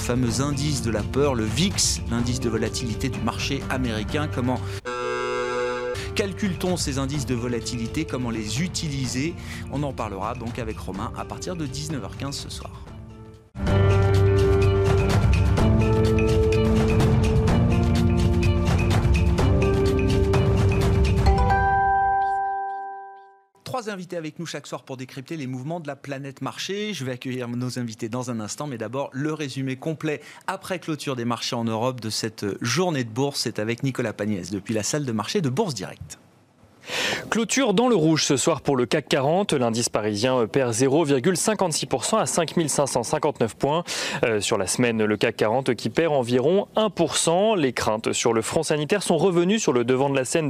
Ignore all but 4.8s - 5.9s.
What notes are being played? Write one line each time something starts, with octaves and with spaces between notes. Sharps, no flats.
B2 B4
A4
G#4
B4
B4